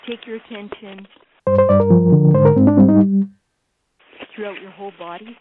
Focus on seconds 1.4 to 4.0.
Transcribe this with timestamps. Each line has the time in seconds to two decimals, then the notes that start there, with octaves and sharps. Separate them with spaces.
1.47 G2 C5
1.58 C5
1.69 G2 D5
1.80 A#4
1.90 F3
2.12 D3
2.34 G#2 C5
2.45 A#4
2.56 G#2 C4
2.67 D4
2.77 G3 C4
2.88 D#4